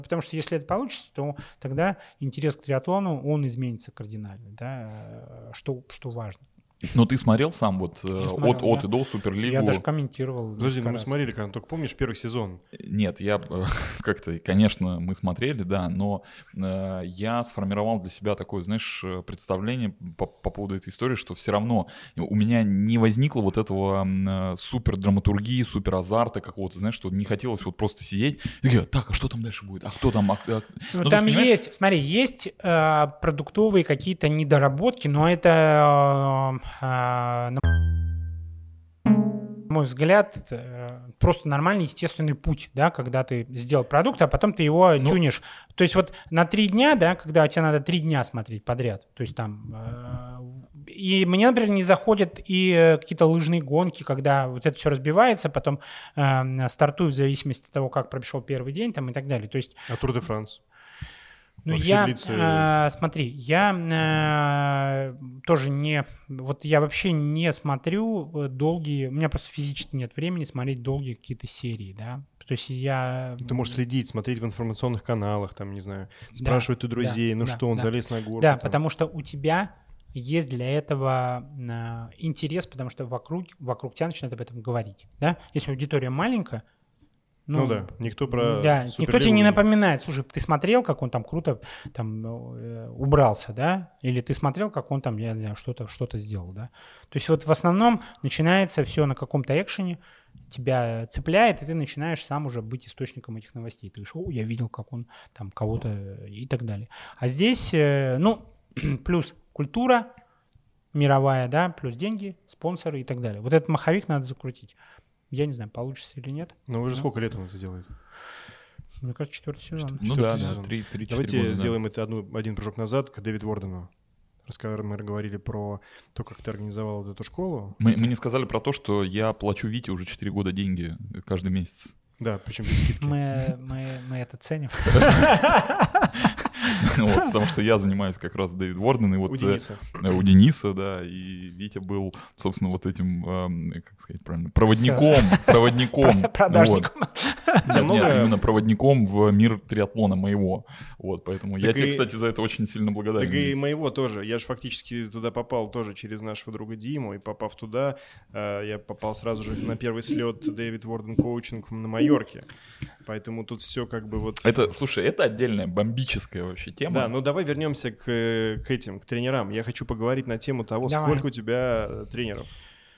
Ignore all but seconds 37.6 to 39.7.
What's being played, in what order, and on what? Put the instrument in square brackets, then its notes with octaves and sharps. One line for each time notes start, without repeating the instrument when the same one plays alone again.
[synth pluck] E2 G6
C3 G#3 A3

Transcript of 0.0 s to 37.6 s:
Потому что если это получится, то тогда интерес к триатлону, он изменится кардинально, да? Что, что важно. Ну, ты смотрел сам вот э, смотрел, от, да. от и до Суперлигу? Я даже комментировал. Подожди, ну мы смотрели, когда только помнишь первый сезон? Нет, я э, как-то, конечно, мы смотрели, да, но э, я сформировал для себя такое, знаешь, представление по, по поводу этой истории, что все равно у меня не возникло вот этого э, супер драматургии, супер азарта какого-то, знаешь, что не хотелось вот просто сидеть и такие, так, а что там дальше будет? А кто там? А, а... Ну, ну, там есть, есть, смотри, есть э, продуктовые какие-то недоработки, но это э, на